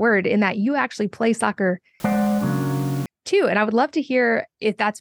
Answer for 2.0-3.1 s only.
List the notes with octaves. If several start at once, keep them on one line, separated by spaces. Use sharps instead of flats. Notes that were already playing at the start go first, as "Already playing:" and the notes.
G#3 C5 D5 F#5
C#3 F#3 A#3 D4